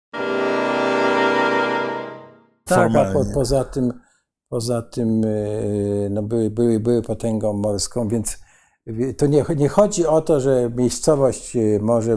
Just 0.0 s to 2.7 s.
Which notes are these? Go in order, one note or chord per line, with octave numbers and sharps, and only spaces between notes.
G2 C3 E3 G#3 A#3 D4